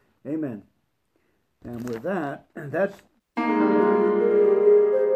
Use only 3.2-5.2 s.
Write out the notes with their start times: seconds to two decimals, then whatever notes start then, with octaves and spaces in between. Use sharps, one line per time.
3.36 A#3 D#4
3.49 G#3
3.60 G3
3.72 G#3
3.78 G4
3.82 F4
4.19 A#4
4.31 G#4
4.44 G4
4.56 G#4
4.92 C5